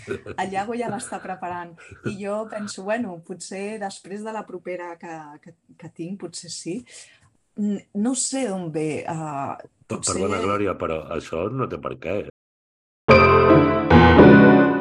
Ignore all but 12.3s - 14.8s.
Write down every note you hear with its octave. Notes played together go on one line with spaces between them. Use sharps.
F1 A3 C5 D#6 D7
D3 E4
E2 A#2
C#3 F3 G#3 D4 F#4 B4